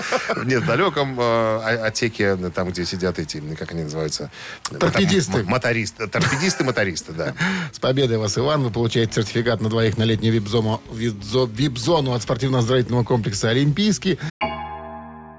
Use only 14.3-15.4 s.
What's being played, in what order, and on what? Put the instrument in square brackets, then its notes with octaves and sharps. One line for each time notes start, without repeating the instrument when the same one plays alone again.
[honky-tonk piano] D#2 E5 G#5 C6 C#7 F7